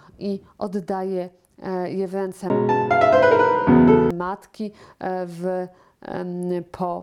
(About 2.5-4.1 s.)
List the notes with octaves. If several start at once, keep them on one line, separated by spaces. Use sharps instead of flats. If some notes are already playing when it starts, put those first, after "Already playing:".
Already playing: B2 G#3 C#4 A#5
A5
F5
E5
C5
B4
A#4
B4
E2 C#3 F#3 B3
A4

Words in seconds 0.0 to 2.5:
i oddaje je w ręce